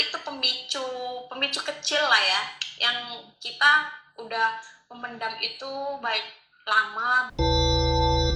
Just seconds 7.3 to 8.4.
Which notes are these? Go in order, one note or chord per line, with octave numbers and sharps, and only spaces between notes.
F#1 D2 C3 E4 B4 A5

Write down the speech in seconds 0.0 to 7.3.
itu pemicu pemicu kecil lah ya yang kita udah memendam itu baik lama